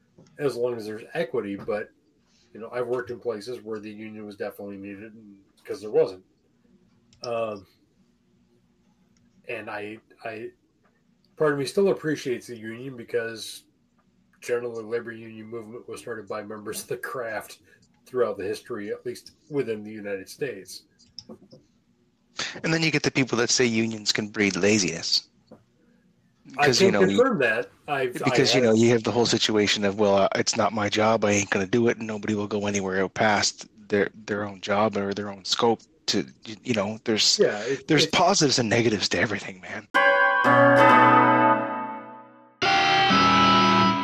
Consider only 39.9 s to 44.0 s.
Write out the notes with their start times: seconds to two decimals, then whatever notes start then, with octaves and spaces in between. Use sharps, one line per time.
39.94 B4 C#5 G5 C6
40.44 B2 C#4
40.76 D#4 A4 B4 A5
40.89 B2 A3
42.63 D#3 F#4 F5 G5
43.10 G3 C#4 E4